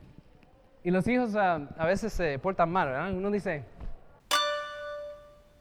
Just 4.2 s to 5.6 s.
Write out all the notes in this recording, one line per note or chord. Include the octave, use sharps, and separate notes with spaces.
D5 D6 F#6